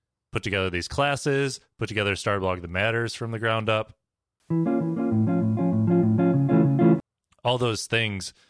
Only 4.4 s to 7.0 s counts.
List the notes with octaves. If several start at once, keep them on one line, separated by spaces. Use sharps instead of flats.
E3
A#3 C#4 F4
E3
A#3 C#4 F4
A2
F3 C#4 F4
A2
F3 C#4 F4
A2
F3 C#4 F4
A2
F3 C#4 F4
C#3
E3 A3 C#4 F4
C#3
E3 A3 C#4 F4